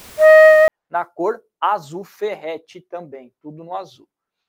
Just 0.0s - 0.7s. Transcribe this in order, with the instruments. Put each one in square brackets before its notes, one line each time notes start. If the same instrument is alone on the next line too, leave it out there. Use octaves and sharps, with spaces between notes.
[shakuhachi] D#5